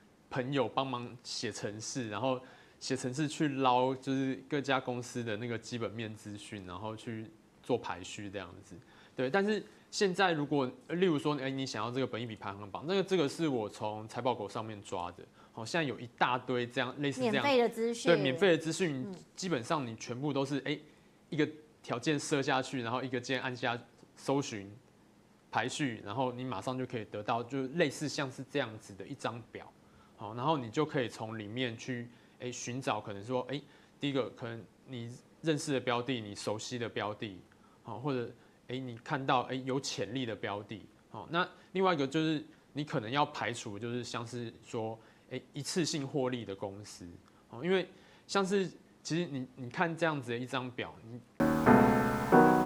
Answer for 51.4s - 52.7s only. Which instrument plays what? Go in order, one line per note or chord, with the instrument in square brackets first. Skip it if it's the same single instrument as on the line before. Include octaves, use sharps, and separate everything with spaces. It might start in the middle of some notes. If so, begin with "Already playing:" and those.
Already playing: [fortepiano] D#2 D#3 F#3 C#4
C#2 B2 A3
D#3 F#3 B3